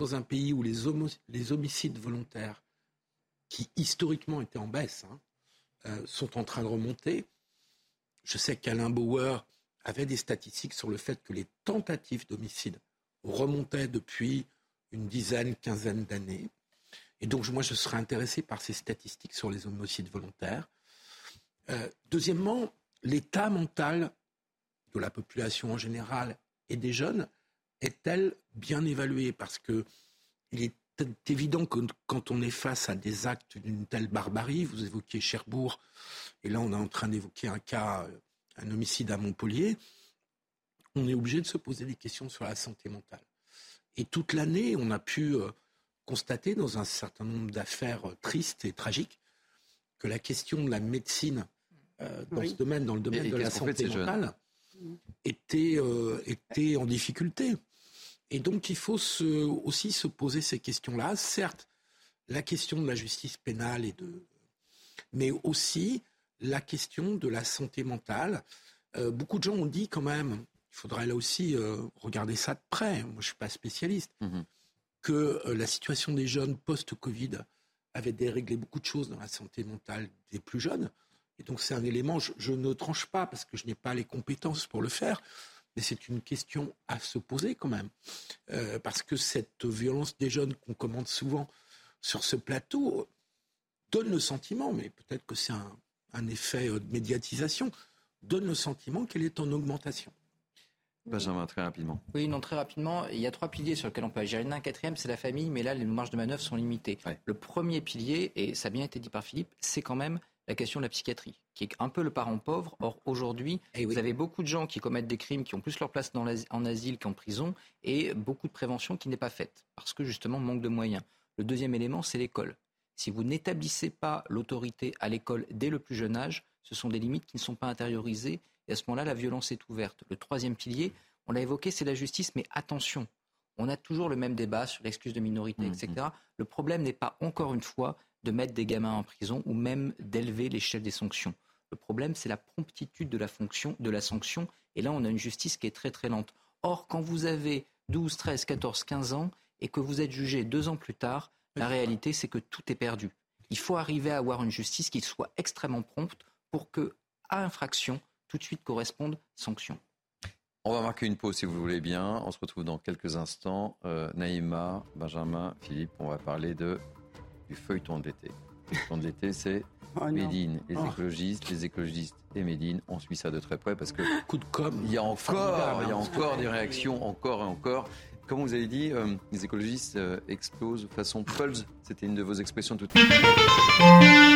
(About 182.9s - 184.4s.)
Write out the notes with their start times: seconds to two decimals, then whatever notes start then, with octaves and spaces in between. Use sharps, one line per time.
182.96 A#3
183.11 D4
183.24 A#4
183.38 A4
183.48 C5
183.59 C5
183.69 D5
183.80 F3 C5
184.01 D4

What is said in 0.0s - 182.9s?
dans un pays où les, les homicides volontaires, qui historiquement étaient en baisse, hein, euh, sont en train de remonter? Je sais qu'Alain Bauer avait des statistiques sur le fait que les tentatives d'homicide remontaient depuis une dizaine, quinzaine d'années. Et donc, moi, je serais intéressé par ces statistiques sur les homicides volontaires. Euh, deuxièmement, l'état mental de la population en général et des jeunes est-elle bien évaluée? Parce qu'il est c'est évident que quand on est face à des actes d'une telle barbarie, vous évoquiez Cherbourg, et là on est en train d'évoquer un cas, euh, un homicide à Montpellier, on est obligé de se poser des questions sur la santé mentale. Et toute l'année, on a pu euh, constater dans un certain nombre d'affaires euh, tristes et tragiques que la question de la médecine dans ce domaine, dans le domaine de la santé mentale, était, était en difficulté. Et donc il faut aussi se poser ces questions-là. Certes, la question de la justice pénale et de, mais aussi la question de la santé mentale. Euh, beaucoup de gens ont dit quand même, il faudrait là aussi euh, regarder ça de près. Moi, je suis pas spécialiste. Mhm. que euh, la situation des jeunes post-Covid avait déréglé beaucoup de choses dans la santé mentale des plus jeunes. Et donc c'est un élément, je, ne tranche pas parce que je n'ai pas les compétences pour le faire, mais c'est une question à se poser quand même. Euh, parce que cette violence des jeunes qu'on commande souvent sur ce plateau donne le sentiment, mais peut-être que c'est un, un, effet de médiatisation, donne le sentiment qu'elle est en augmentation. Benjamin, très rapidement. Oui, non, très rapidement. Il y a trois piliers sur lesquels on peut agir. Il y en a un quatrième, c'est la famille, mais là, les marges de manœuvre sont limitées. Le premier pilier, et ça a bien été dit par Philippe, c'est quand même la question de la psychiatrie, qui est un peu le parent pauvre. Or, aujourd'hui, eh vous avez beaucoup de gens qui commettent des crimes, qui ont plus leur place dans en asile qu'en prison, et beaucoup de prévention qui n'est pas faite, parce que justement, manque de moyens. Le deuxième élément, c'est l'école. Si vous n'établissez pas l'autorité à l'école dès le plus jeune âge, ce sont des limites qui ne sont pas intériorisées et à ce moment-là, la violence est ouverte. Le troisième pilier, on l'a évoqué, c'est la justice, mais attention, on a toujours le même débat sur l'excuse de minorité, mmh, etc. Le problème n'est pas, encore une fois, de mettre des gamins en prison ou même d'élever l'échelle des sanctions. Le problème, c'est la promptitude de la, fonction, de la sanction. Et là, on a une justice qui est très très lente. Or, quand vous avez 12, 13, 14, 15 ans et que vous êtes jugé deux ans plus tard, la réalité, c'est que tout est perdu. Il faut arriver à avoir une justice qui soit extrêmement prompte pour que, à infraction, tout de suite correspondent sanctions. On va marquer une pause si vous voulez bien. On se retrouve dans quelques instants. Euh, Naïma, Benjamin, Philippe, on va parler de, du feuilleton d'été. Le feuilleton d'été, c'est oh Médine, les oh. écologistes, les écologistes et Médine. On suit ça de très près parce que coup de com. Il y a encore, il y a encore des réactions, encore et encore. Comme vous avez dit, euh, les écologistes euh, explosent de façon pulse. C'était une de vos expressions tout